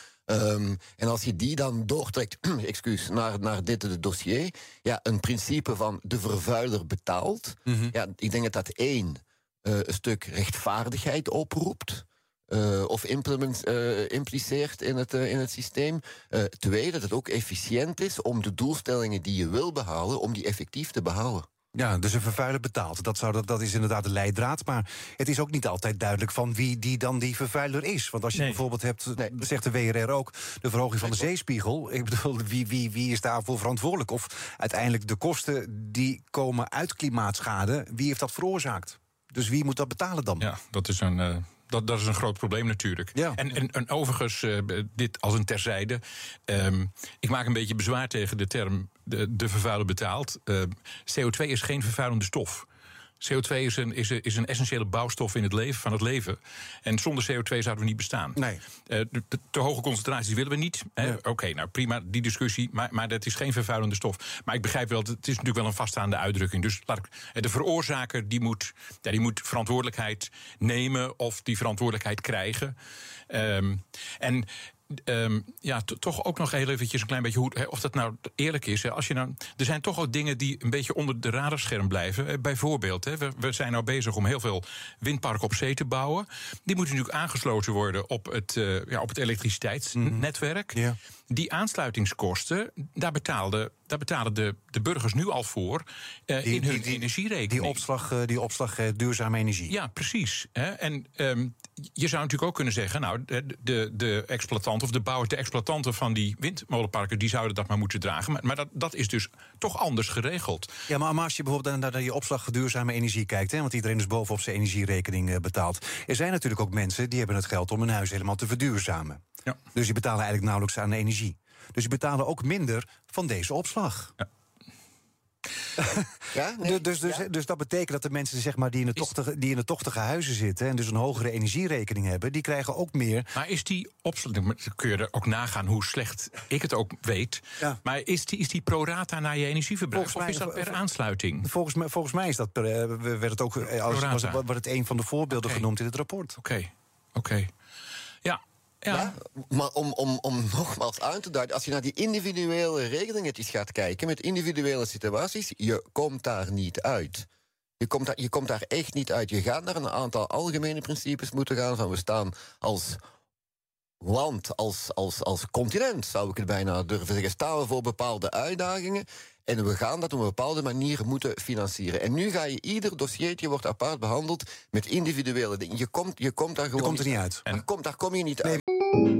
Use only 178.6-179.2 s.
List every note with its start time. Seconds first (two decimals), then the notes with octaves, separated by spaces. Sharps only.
178.68 F#4
178.80 G4
178.93 A2 E3 G3 C4 G#4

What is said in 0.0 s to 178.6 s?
Ehm, en als je die dan doortrekt excuus, naar, naar dit dossier, ja, een principe van de vervuiler betaalt. Ja, ik denk dat dat één eh, een stuk rechtvaardigheid oproept. eh, of implement, eh, impliceert in het, eh, in het systeem. Eh, twee, dat het ook efficiënt is om de doelstellingen die je wil behalen, om die effectief te behalen. Ja, dus een vervuiler betaalt. Dat, zou, dat, dat is inderdaad de leidraad. Maar het is ook niet altijd duidelijk van wie die dan die vervuiler is. Want als je Nee. bijvoorbeeld hebt, zegt de WRR ook, de verhoging van de zeespiegel. Ik bedoel, wie, wie, wie is daarvoor verantwoordelijk? Of uiteindelijk de kosten die komen uit klimaatschade, wie heeft dat veroorzaakt? Dus wie moet dat betalen dan? Ja, dat is een. eh, dat, dat is een groot probleem natuurlijk. Ja. En, en, en overigens, eh, dit als een terzijde. ehm, ik maak een beetje bezwaar tegen de term de, de vervuiler betaalt. Eh, CO2 is geen vervuilende stof. CO2 is een, is, een, is een essentiële bouwstof in het leven, van het leven. En zonder CO2 zouden we niet bestaan. Nee. De- de- te hoge concentraties willen we niet. Oké, nou prima, die discussie. Maar, maar dat is geen vervuilende stof. Maar ik begrijp wel, het is natuurlijk wel een vaststaande uitdrukking. Dus laat ik, eh, de veroorzaker die moet, ja, die moet verantwoordelijkheid nemen of die verantwoordelijkheid krijgen. Ehm, en. Ehm, ja, to- toch ook nog heel eventjes een klein beetje hoe, of dat nou eerlijk is. Als je nou, er zijn toch ook dingen die een beetje onder de radarscherm blijven. Eh, Bijvoorbeeld, we, we zijn nou bezig om heel veel windparken op zee te bouwen. Die moeten natuurlijk aangesloten worden op het, eh, ja, op het elektriciteitsnetwerk. Ja. Die aansluitingskosten, daar betaalden, daar betalen de, de burgers nu al voor eh, in hun energierekening. Die opslag, eh, die opslag eh, duurzame energie. Ja, precies. Hè. En ehm, je zou natuurlijk ook kunnen zeggen, nou, de, de, de exploitant of de bouwers, de exploitanten van die windmolenparken, die zouden dat maar moeten dragen. Maar, maar dat, dat is dus toch anders geregeld. Ja, maar maar als je bijvoorbeeld naar, naar je opslag duurzame energie kijkt... Hè, want iedereen is bovenop zijn energierekening betaalt... er zijn natuurlijk ook mensen die hebben het geld om hun huis helemaal te verduurzamen. Ja. Dus die betalen eigenlijk nauwelijks aan energie. Dus die betalen ook minder van deze opslag. Ja, nee, dus, dus, ja. dus dat betekent dat de mensen zeg maar, die, in de tochtige, die in de tochtige huizen zitten... en dus een hogere energierekening hebben... die krijgen ook meer Maar is die opslag, dan kun je er ook nagaan hoe slecht ik het ook weet. Ja. Maar is die, is die pro rata naar je energieverbruik? Volgens of mij- is dat per aansluiting? Volgens mij, volgens mij is dat, per, eh, werd het ook eh, als, was, het een van de voorbeelden genoemd in het rapport. Oké, oké. Ja. Maar om, om, om nogmaals aan te duiden, als je naar die individuele regelingetjes gaat kijken, met individuele situaties, je komt daar niet uit. Je komt, daar, je komt daar echt niet uit. Je gaat naar een aantal algemene principes moeten gaan van we staan als land, als, als, als continent, zou ik het bijna durven zeggen, staan we voor bepaalde uitdagingen. En we gaan dat op een bepaalde manier moeten financieren. En nu ga je ieder dossiertje wordt apart behandeld met individuele dingen. Je komt, je komt daar gewoon. Je komt er niet uit. Daar, komt, daar kom je niet Nee, uit.